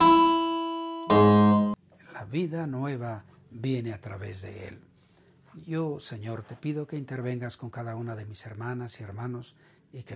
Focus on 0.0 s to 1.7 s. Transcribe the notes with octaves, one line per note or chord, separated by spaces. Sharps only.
E4
G#2